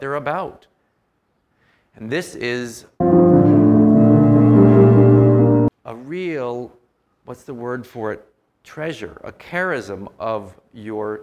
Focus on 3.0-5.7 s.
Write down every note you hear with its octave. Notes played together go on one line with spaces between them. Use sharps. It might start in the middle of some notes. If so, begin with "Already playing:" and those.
Already playing: G2 F3 C4 F4
F3
A2 D3
A3
A3
A#2 D3
D3
A3
G3
G3
D4
D4
A#3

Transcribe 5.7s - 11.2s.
a real, what's the word for it? Treasure, a charism of your